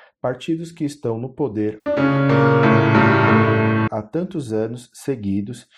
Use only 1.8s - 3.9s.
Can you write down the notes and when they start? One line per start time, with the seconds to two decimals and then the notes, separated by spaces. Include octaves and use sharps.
1.86 D4
1.97 C#3 C#4
2.29 A#2 A#3
2.63 A2 A3
2.95 G2 G3
3.27 A2 A3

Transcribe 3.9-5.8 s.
há tantos anos seguidos